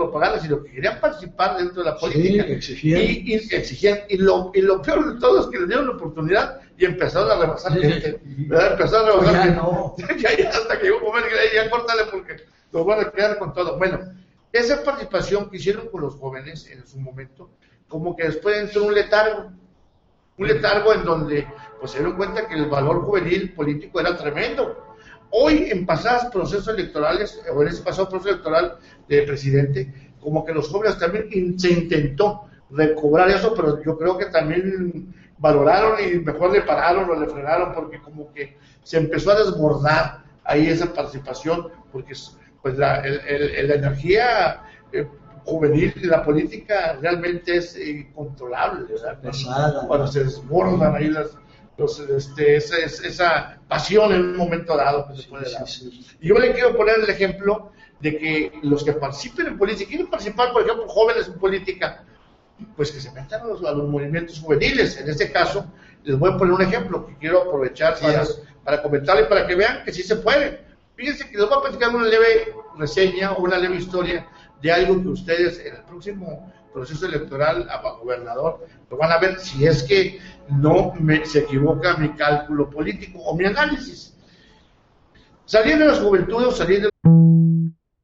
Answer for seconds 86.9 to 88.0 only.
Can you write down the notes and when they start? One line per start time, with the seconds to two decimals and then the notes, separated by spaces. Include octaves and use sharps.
87.05 E3